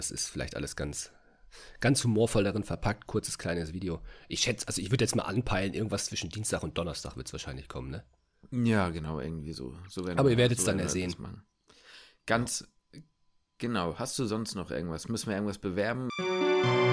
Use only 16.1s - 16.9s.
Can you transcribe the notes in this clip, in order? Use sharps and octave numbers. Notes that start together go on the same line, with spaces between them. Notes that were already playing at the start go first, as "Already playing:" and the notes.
Already playing: D6
F#3
D4
B2 C6